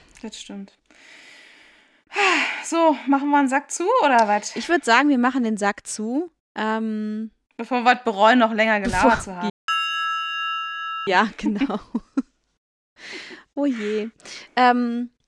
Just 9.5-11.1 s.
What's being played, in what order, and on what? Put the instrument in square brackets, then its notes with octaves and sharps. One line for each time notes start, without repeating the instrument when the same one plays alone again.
[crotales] E6 G#6 F7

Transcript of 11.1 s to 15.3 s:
Ja, genau. oh je. Ähm,